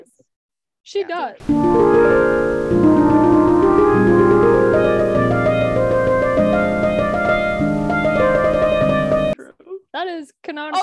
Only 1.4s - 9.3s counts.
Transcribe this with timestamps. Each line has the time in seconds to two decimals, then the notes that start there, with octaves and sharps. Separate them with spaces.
1.49 D#3 A#3 D4
1.64 F4
1.74 A#4
1.80 G#4
1.94 A#4
2.05 D5
2.11 C5
2.70 A#2 F3 G#3 D4 F4
2.83 D#4
2.97 D4
3.10 D#4
3.24 F4
3.32 D#4
3.48 F4
3.63 G4
3.78 G#4
3.93 A#2 G3 C4
4.07 F4
4.19 G4
4.31 G#4
4.43 A#4
4.54 C5
4.74 D#5
4.84 D5
4.99 D#5
5.15 A#2 F3 C4 D5
5.31 F5
5.46 D#5
5.61 D5
5.76 C5
5.91 C5
6.07 C5
6.22 D5
6.37 F3 G#3 D4 D#5
6.53 F5
6.83 D#5
6.99 D5
7.14 F5
7.25 F5
7.29 D#5
7.60 D#3 G#3 D4
7.90 F5
8.05 D#5
8.16 D5
8.20 C5
8.35 D5
8.44 D#5
8.53 D5
8.62 D#5
8.72 D5
8.81 D3 G3 C4 D#5
8.89 D5
9.12 D#5